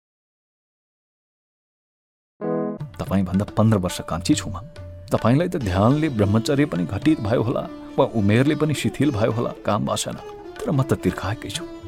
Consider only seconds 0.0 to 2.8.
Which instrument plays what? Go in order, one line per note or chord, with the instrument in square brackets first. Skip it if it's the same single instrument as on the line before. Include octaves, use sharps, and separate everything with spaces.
[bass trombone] E3 [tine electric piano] G#3 B3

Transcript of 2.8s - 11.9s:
तपाईँभन्दा पन्ध्र वर्ष कान्छी छु म। तपाईँलाई त ध्यानले ब्रह्मचर्य पनि घटित भयो होला वा उमेरले पनि शिथिल भयो होला काम बासना। तर म त तिर्खाएकै छु।